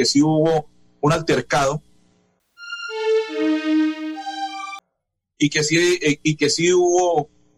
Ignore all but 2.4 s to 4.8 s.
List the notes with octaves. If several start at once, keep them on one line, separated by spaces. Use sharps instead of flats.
F6
A4
D#4
G5
D6